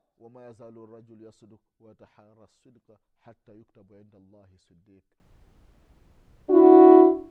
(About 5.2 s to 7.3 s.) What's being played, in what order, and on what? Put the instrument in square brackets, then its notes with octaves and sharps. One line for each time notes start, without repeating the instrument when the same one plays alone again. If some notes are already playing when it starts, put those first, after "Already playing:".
[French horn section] D4 E4 F#4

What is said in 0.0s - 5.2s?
wama yazalu rajul yasduk wayatahara sidqa hata yuktabu inda allahi sidiq